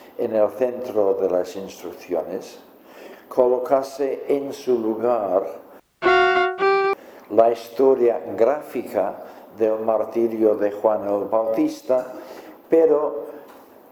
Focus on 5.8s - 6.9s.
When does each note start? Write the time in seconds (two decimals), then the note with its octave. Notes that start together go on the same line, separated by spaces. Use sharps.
6.02 F#4 F5
6.59 G4